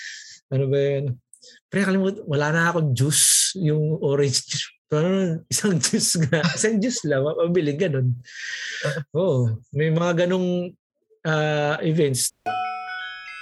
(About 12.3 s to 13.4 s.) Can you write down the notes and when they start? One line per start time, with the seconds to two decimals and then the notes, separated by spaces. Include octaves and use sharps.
12.46 F#5 E6 F#6 D#7
12.65 C#7
12.87 E6 F#6 C#7
12.99 F#6 G#6 G7
13.26 C7 E7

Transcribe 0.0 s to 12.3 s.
ano ba yun? Pre, kalimutan, wala na akong juice, yung orange juice. Parang isang juice nga. Isang juice lang, mabili, ganun. Oo, oh, may mga ganong uh, events.